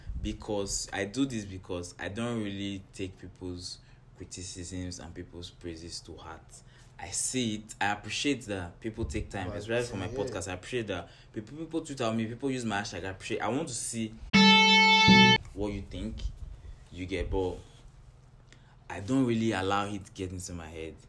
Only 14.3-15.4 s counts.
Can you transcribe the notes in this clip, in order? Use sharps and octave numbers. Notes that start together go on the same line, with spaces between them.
G3 A4
B2 F#3 G3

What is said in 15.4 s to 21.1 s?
what you think. You get, but I don't really allow it to get into my head.